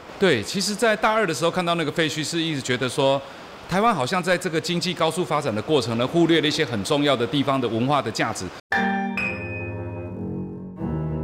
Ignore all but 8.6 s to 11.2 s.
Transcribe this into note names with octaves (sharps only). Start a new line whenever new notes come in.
G3 A#3 G5 A6
F2 G#2 D#7
F#1
D#2 E3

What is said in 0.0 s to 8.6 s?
对，其实，在大二的时候看到那个废墟，是一直觉得说，台湾好像在这个经济高速发展的过程呢，忽略了一些很重要的地方的文化的价值。